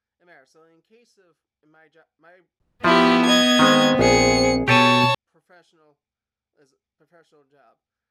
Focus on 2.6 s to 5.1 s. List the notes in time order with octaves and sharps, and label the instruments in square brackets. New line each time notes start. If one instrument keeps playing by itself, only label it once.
[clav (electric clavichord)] F3 [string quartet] B3 [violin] E4 G4
[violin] D#5 G#6
[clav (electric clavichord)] D#3 G#3 [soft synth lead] C4
[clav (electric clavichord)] A#1 [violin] G#4 C#7
[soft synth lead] B2 [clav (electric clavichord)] G4 A4 G#5 [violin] C#5 A5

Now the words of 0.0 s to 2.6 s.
it matters. So in case of my job, my